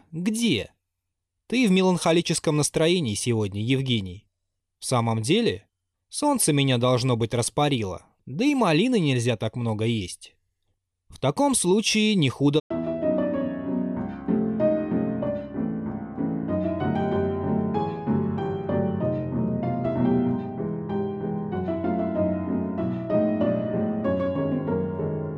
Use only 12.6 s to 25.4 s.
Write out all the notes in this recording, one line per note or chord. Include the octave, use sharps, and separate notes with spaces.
E2 E4 E5
E4 E5
C#3 F#3 B3 D#4 D#5
D4 D5
E2 C#4 C#5
C#3 F#3 B3
C#2
C3 F3 A3 C#4
C#2 D#4 D#5
C3 F3 A3 C#4
C#2 D4 D5
C#3 E3 A3 C4
C#2
C#3 E3 A3 C4
F#2 D#4 D#5
E4 E5
D3 F#3 A3 F#4 F#5
G4 G5
F#2 G4 G5
D3 F#3 A3
A1 G#4 G#5
G2 D3 F#3 A3
A1 G4 G5
G2 D3 F#3 A3 D4 D5
F1 D#4 D#5
E2 B2 F#3 A3
F1 F4 F5
E4 E5
E2 B2 F#3 A3
G4 G5
G#2
E3 G#3
G#2 G4 G5
E3 G#3
F#2 F#4 F#5
E4 E5
C#3 F#3 A3 C4 F4 F5
E4 E5
F#2 D#4 D#5
C#3 F#3 A3 C4
B1 E4 E5
A2 F3 G#3 D#4 D#5
B1 D4 D5
A2 F3 G#3
F#2 C#4 C#5
C#4 C#5
D#3 G#3 C#4 C#5
C4 C5
F#2 A#3 A#4
D#3 G#3 A4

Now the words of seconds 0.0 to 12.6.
Где? Ты в меланхолическом настроении сегодня, Евгений. В самом деле, солнце меня должно быть распарило, да и малины нельзя так много есть. В таком случае не худо